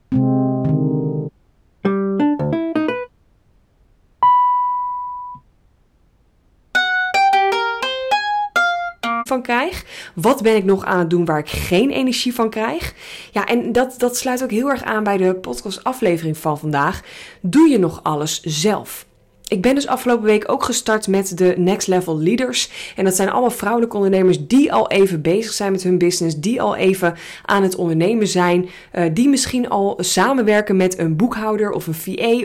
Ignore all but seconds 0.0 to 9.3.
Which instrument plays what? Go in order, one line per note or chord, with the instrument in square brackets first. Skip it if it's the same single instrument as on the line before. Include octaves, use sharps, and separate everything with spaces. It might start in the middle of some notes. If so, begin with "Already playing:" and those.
[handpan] C3 G#3 C4
D3 D#3
[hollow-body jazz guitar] G3
D4
D2
E4
D#4
B4
[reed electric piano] B5
[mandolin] F#5
G5
G4
A#4
C5
G#5
F5
A#3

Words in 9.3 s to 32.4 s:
van krijg? Wat ben ik nog aan het doen waar ik geen energie van krijg? Ja, en dat, dat sluit ook heel erg aan bij de podcast aflevering van vandaag. Doe je nog alles zelf? Ik ben dus afgelopen week ook gestart met de Next Level Leaders. En dat zijn allemaal vrouwelijke ondernemers die al even bezig zijn met hun business, die al even aan het ondernemen zijn, uh, die misschien al samenwerken met een boekhouder of een VA